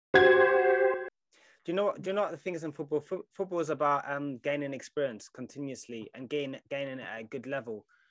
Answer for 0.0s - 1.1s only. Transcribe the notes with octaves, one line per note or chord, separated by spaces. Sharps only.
F#4 G4 C5 G#6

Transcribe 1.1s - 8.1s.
Do you know what? Do you know what the thing is in football? Fo- football is about um, gaining experience continuously and gain, gaining at a good level.